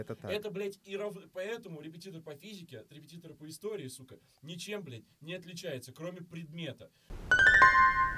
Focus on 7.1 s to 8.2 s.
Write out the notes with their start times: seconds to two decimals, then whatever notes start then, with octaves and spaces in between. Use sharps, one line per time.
7.31 F#6
7.39 G6
7.47 A6
7.54 A#6
7.62 C6